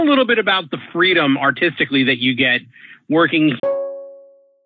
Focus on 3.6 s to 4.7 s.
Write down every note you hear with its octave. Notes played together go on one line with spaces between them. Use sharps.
C#5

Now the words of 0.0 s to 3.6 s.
a little bit about the freedom artistically that you get working